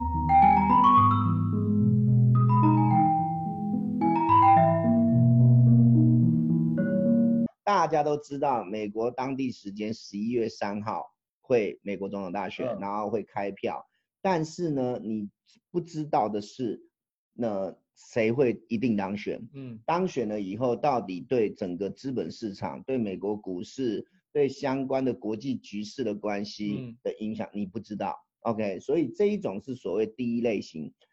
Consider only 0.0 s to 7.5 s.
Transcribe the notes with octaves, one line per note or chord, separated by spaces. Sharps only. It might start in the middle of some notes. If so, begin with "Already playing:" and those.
Already playing: D#2 B3 A#5
D#3
G5
G3 G#5
A#5
B3 B5
C#6
G#2 D#6
E6
E3
G#3
B2
B2
G#3 D#6
B5
D#4 A#5
G#5
E3 G5
E3
G#3
B3
E4 G#5
A#5
G#2 B5
G5
E3 E5
A#3
B2
B2
A#3
D#4
E3
E3
G3 C#5
A#3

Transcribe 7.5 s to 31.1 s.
大家都知道美国当地时间十一月三号会美国总统大选，嗯然后会开票。但是呢，你不知道的是，那谁会一定当选？嗯当选了以后，到底对整个资本市场、对美国股市、对相关的国际局势的关系嗯的影响，你不知道。OK，所以这一种是所谓第一类型，